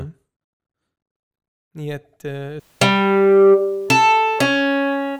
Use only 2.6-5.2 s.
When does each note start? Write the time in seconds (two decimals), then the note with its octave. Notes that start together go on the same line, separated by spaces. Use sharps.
2.81 G3
3.90 A4
4.40 C#4